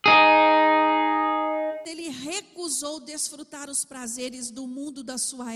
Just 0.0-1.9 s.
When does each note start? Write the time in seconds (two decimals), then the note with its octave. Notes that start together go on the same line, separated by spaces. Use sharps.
0.06 D#4 G#4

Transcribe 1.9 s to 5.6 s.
ele recusou desfrutar os prazeres do mundo da sua